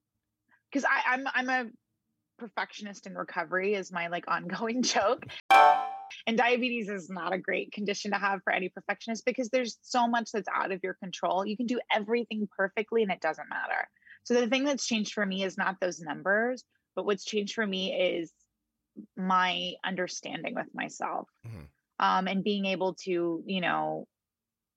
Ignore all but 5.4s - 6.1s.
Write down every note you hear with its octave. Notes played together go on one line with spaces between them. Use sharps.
D3 A3 G5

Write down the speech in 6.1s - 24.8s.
And diabetes is not a great condition to have for any perfectionist because there's so much that's out of your control. You can do everything perfectly and it doesn't matter. So the thing that's changed for me is not those numbers, but what's changed for me is my understanding with myself. Mhm. Um, and being able to, you know,